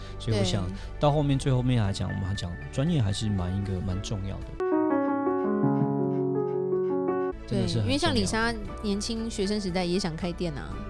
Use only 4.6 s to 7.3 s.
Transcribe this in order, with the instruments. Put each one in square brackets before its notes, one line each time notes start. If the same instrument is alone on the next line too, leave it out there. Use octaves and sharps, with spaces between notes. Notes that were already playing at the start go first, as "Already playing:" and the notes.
Already playing: [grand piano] F#4
D#4
C#4
C#4
F#4
G#3
C#3
C#3
F#3
F#3
G#4
F#3
F#4
C#4
F#4